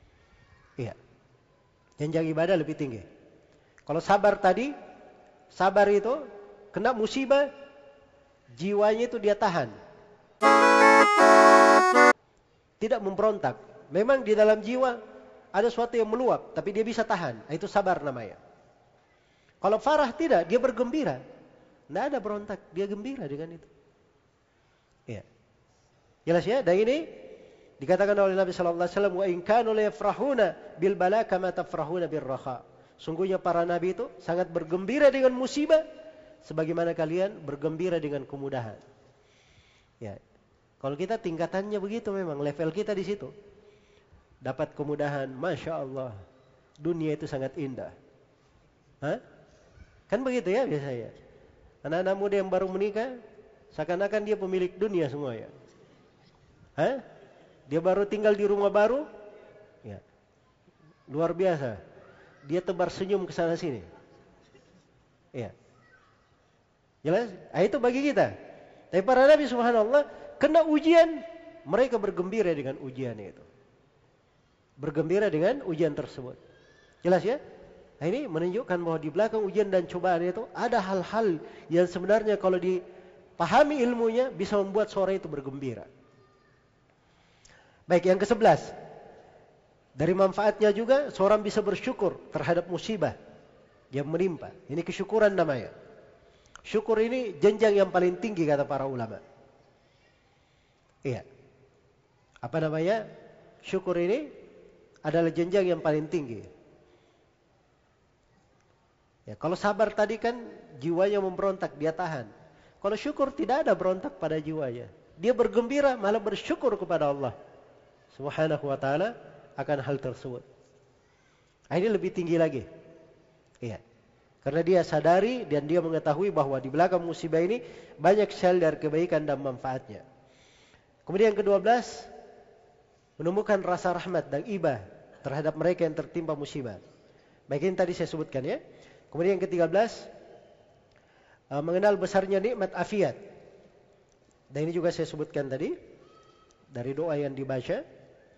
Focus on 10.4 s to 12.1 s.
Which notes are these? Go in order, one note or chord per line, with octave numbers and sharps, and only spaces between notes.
A3 C#4 E4 G#4
B4
A4
G#4
A3 C#4 E4 F#4
B3 D4 F#4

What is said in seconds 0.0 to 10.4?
Iya. Jenjang ibadah lebih tinggi. Kalau sabar tadi, sabar itu kena musibah, jiwanya itu dia tahan.